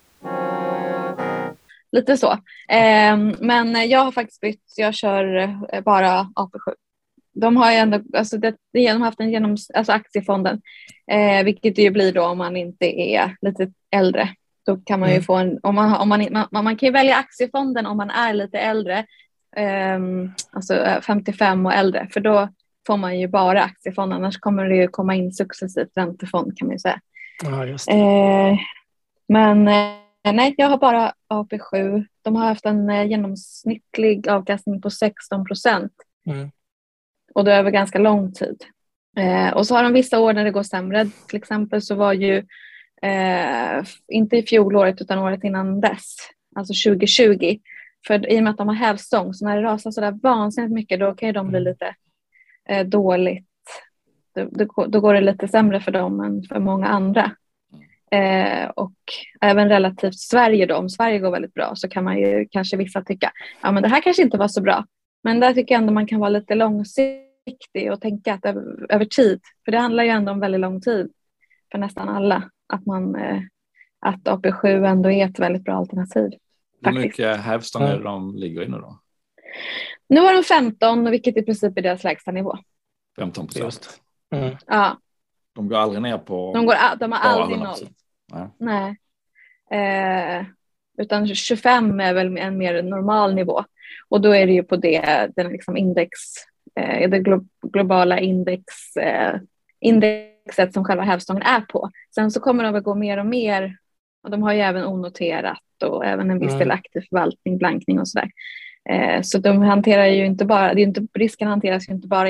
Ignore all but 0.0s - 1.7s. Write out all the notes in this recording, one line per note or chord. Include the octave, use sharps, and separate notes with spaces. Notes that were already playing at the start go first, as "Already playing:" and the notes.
D#3 F3 F#3 C4 C#4
B2 D#3 F#3 C4 G#4 A#4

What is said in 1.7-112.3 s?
Lite så. Eh, men jag har faktiskt bytt, jag kör eh, bara AP7. De har ju ändå, alltså det, de har haft en genom, alltså aktiefonden, eh, vilket det ju blir då om man inte är lite äldre. Då kan man ju mm. få en, om man, om man, man, man kan ju välja aktiefonden om man är lite äldre, eh, alltså 55 och äldre, för då får man ju bara aktiefonden, annars kommer det ju komma in successivt räntefond kan man ju säga. Ja, just eh, men eh, Nej, jag har bara AP7. De har haft en eh, genomsnittlig avkastning på 16 procent. Mm. Och det är över ganska lång tid. Eh, och så har de vissa år när det går sämre. Till exempel så var ju, eh, inte i fjolåret utan året innan dess, alltså 2020. För i och med att de har hävstång, så när det rasar så där vansinnigt mycket då kan ju de bli mm. lite eh, dåligt. Då, då, då, går det lite sämre för dem än för många andra. Eh, och även relativt Sverige då, om Sverige går väldigt bra så kan man ju kanske vissa tycka, ja men det här kanske inte var så bra. Men där tycker jag ändå man kan vara lite långsiktig och tänka att över, över tid, för det handlar ju ändå om väldigt lång tid för nästan alla, att, man, eh, att AP7 ändå är ett väldigt bra alternativ. Hur mycket hävstång är det de ligger i nu då? Nu har de 15, vilket i princip är deras lägsta nivå. 15 procent. Mm. Ja. De går aldrig ner på... De, går, de har aldrig noll. Nej. Nej. Eh, utan 25 är väl en mer normal nivå. Och då är det ju på det, den liksom index, eh, det globala index, eh, indexet som själva hävstången är på. Sen så kommer de väl gå mer och mer, och de har ju även onoterat och även en viss del aktiv förvaltning, blankning och sådär. Eh, så de hanterar ju inte bara, det är inte, risken hanteras ju inte bara